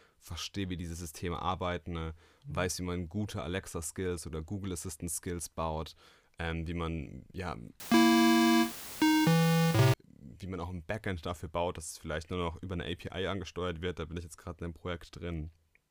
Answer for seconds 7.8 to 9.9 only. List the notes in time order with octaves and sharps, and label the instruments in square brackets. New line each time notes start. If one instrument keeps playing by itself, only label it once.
[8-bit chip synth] A#3 E4
D#4
E3
A2 C3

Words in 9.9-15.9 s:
wie man auch ein Backend dafür baut, dass es vielleicht nur noch über eine API angesteuert wird. Da bin ich jetzt gerade in einem Projekt drin.